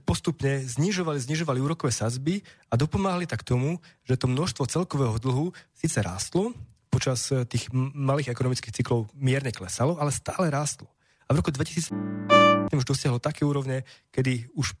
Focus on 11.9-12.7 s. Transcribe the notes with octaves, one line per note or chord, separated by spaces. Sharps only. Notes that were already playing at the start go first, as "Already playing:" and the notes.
Already playing: A2 G3 D4
A2 G3 D4 D5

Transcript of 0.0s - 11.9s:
postupne znižovali, znižovali úrokové sadzby a dopomáhali tak tomu, že to množstvo celkového dlhu síce rástlo, počas eh, tých malých ekonomických cyklov mierne klesalo, ale stále rástlo. A v roku 2007